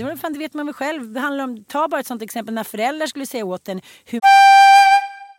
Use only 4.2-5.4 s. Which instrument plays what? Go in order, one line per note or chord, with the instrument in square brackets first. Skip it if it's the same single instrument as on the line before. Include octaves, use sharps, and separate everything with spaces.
[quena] G5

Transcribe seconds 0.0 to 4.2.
Det, fan, det vet man väl själv. Det handlar om, ta bara ett sånt exempel när föräldrar skulle säga åt en hur